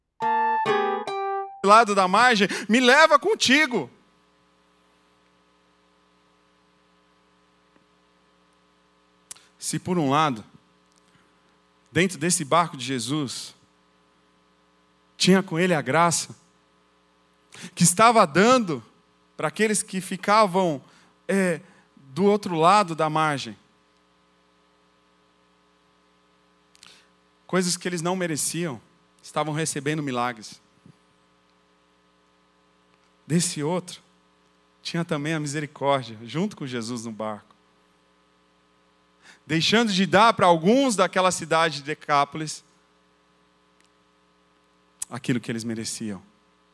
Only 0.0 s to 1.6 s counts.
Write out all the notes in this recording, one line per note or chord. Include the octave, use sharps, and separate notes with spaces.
A#3 A5
A3 B3 G4 G#4
G4 G5